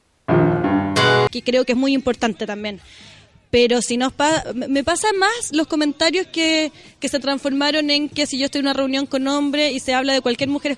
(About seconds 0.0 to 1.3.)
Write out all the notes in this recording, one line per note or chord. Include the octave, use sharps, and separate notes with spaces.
A#1 D#2 F3
G2
B2 G#3 F#5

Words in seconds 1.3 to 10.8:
Que creo que es muy importante también. Pero si nos pa- me pasa más los comentarios que, que se transformaron en que si yo estoy en una reunión con hombre y se habla de cualquier mujer es